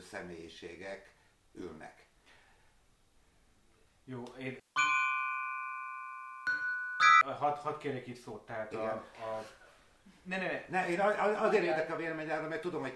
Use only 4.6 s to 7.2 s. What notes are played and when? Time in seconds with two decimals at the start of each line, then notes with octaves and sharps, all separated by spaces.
4.76 C6 D6 F#6 D7 D#7
6.47 F#6
7.00 D#6 E6 F#6 G#6 B6 D7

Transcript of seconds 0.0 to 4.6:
személyiségek ülnek. Jó, én